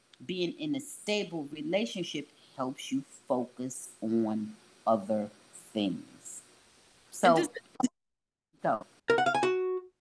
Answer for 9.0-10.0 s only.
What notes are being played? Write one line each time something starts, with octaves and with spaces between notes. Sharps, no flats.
A#4
F#5
F5
G#5
F#4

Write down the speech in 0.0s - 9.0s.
being in a stable relationship helps you focus on other things. So, and does, so,